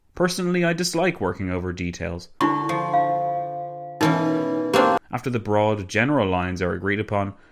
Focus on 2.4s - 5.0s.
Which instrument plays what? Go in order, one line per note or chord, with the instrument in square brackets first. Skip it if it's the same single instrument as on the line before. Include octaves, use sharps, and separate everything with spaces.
[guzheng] D3 [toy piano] D4 E4 C#6
[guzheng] F3
[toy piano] F5
[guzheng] B2 E3 C#4 [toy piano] D#4 A#4
[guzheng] A#3 C4 D4 [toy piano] G4 B4 C5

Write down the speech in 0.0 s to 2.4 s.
Personally, I dislike working over details.